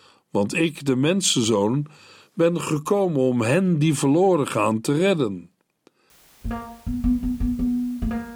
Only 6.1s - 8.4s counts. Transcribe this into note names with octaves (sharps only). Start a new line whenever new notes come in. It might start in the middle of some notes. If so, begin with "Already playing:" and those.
A3
A#3
B3
B3
B3
B3
B3
A3
A#3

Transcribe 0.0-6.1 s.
want ik, de mensenzoon, ben gekomen om hen die verloren gaan te redden.